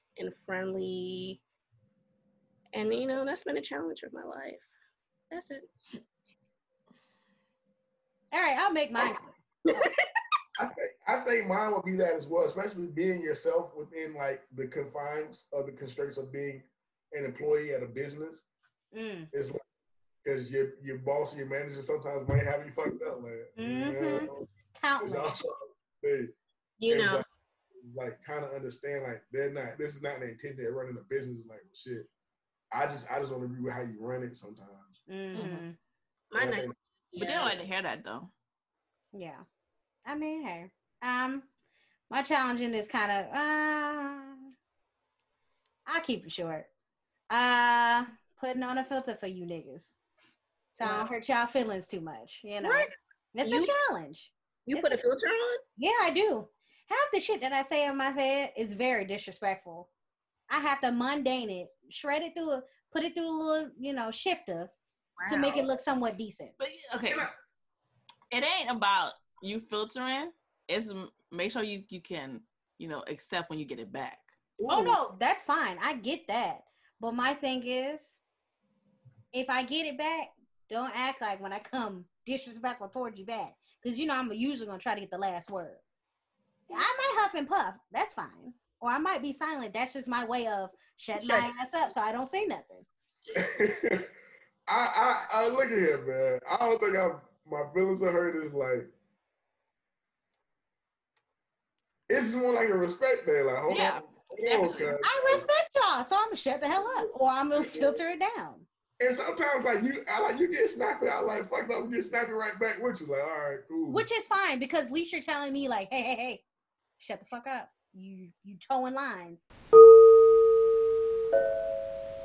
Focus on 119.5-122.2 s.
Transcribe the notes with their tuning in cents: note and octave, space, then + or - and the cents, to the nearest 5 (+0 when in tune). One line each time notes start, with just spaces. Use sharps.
A4 +40 D#6 +0
C#5 -10 E5 +0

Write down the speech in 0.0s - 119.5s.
and friendly, and you know that's been a challenge of my life. That's it. All right, I'll make mine. I think mine would be that as well, especially being yourself within like the confines of the constraints of being an employee at a business. Mm. It's like because your your boss, your manager sometimes might have you fucked up, man. You Mhm. know? Countless. also, they, You know, like, like kind of understand like they're not. This is not the intent. They're running a business. Like shit. I just I just don't agree with how you run it sometimes. hmm my And I nice. think- But they don't like to hear that though. Yeah. I mean, hey. Um, my challenging is kind of uh I'll keep it short. Uh putting on a filter for you niggas. So I don't hurt y'all feelings too much, you know. What? It's You- a challenge. You It's put a filter on? Yeah, I do. Half the shit that I say in my head is very disrespectful. I have to mundane it, shred it through, a, put it through a little, you know, shifter to make it look somewhat decent. But okay, it ain't about you filtering. It's make sure you you can you know accept when you get it back. Oh no, that's fine. I get that. But my thing is, if I get it back, don't act like when I come disrespectful towards you back. Because you know I'm usually gonna try to get the last word. I might huff and puff. That's fine. Or I might be silent. That's just my way of shutting Shut my ass up so I don't say nothing. I, I I look at here, man. I don't think I'm my feelings are hurt is like it's more like a respect thing. Like, hold Yeah, on, hold on. I respect y'all, so I'm gonna shut the hell up. Or I'm gonna filter it down. And sometimes like you I like you get snappy, I like fuck up, you get snappy right back which is Like, all right, cool. Which is fine because at least you're telling me like, hey, hey, hey, shut the fuck up. You you towing lines.